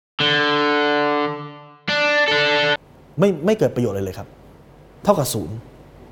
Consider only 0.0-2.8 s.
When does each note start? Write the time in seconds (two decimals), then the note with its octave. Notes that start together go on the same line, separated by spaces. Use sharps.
0.20 D3
1.89 D4
2.28 D4 A4